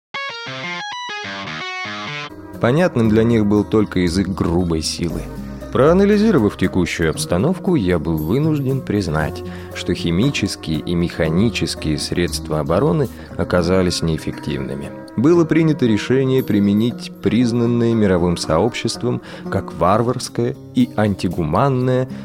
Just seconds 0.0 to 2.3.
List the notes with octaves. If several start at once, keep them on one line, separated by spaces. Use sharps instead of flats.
C#5
A#4
C3
F3
G#5
B5
G#4
G2
D#2
F#4
G#2
D3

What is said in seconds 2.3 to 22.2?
Понятным для них был только язык грубой силы. Проанализировав текущую обстановку, я был вынужден признать, что химические и механические средства обороны оказались неэффективными было принято решение применить признанное мировым сообществом как варварское и антигуманное